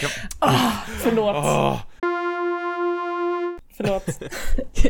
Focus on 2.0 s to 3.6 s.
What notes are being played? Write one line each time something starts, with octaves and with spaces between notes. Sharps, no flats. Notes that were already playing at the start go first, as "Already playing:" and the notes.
F4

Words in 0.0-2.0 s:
Kan... Förlåt. Åh,